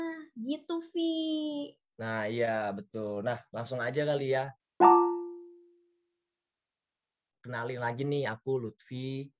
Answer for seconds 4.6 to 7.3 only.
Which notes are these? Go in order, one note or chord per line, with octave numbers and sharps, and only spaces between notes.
F4 F#5 A5 A#5 D6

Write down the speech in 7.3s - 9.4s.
Kenalin lagi nih, aku Lutfi.